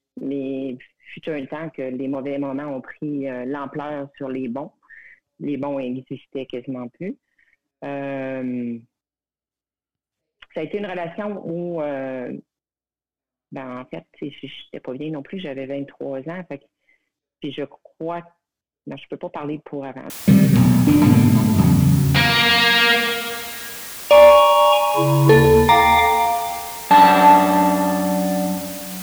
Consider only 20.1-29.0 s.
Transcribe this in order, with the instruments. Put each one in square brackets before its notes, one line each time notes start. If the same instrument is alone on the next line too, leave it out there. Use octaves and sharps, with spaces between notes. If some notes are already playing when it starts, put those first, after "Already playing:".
[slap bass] C3 D#3 G3
D1 C#2 B2 F#3
F1 D#3 D4
G#2 B2 D3 A#3
G#2
E2 C#3 F#3
[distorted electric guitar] A#3
[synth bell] D5 [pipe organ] G#5 A#5 C#6
[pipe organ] C#3 E4
[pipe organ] D#2 [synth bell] A4
[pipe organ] F5 G5 D6 [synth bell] A#5
[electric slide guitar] F#2 D4 A5